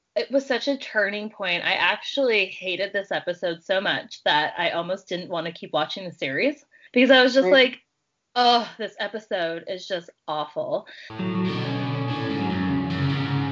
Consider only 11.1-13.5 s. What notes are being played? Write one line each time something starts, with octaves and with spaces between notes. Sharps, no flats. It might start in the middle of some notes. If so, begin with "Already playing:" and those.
Already playing: A2
F#3
F#3
A2
B2 D3
C#4
D3
C#4
A2 D3
G#2 C#4
F#3
F#2
C#4
E2 C#3
C#3
F#2
C#3
G#2 C#3
C#3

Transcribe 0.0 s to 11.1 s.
it was such a turning point. I actually hated this episode so much that I almost didn't want to keep watching the series because I was just like, oh, this episode is just awful.